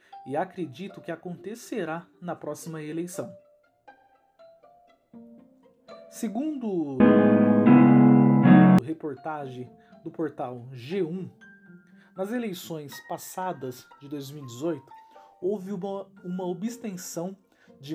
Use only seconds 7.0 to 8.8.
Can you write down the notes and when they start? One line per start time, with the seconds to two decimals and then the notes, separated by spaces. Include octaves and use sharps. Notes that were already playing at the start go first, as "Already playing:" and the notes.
Already playing: A2 G#3 B3 D#4
7.67 C#3 G#3 B3 E4
8.43 C#3 F#3 A3 D#4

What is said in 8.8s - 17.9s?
reportagem do portal G1, nas eleições passadas de 2018, houve uma, uma abstenção de